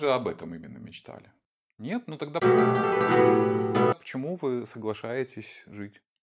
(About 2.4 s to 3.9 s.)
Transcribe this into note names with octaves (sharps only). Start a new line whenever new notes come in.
B2 F#3 A3 G4
G4
G4
A4
B4
G4
A2 F#3 B3
B2 G3 B3 E4 A4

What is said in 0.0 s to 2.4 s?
же об этом именно мечтали. Нет? Ну тогда